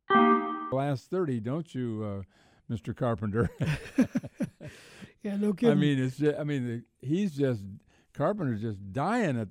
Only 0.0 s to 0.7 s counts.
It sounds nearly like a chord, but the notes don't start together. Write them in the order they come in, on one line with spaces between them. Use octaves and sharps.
G4 A#3 D#4